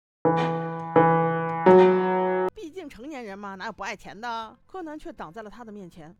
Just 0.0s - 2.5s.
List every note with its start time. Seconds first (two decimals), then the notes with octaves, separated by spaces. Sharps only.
0.25 E3
0.96 E3
1.66 F#3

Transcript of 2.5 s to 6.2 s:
毕竟成年人嘛，哪有不爱钱的？柯南却挡在了他的面前。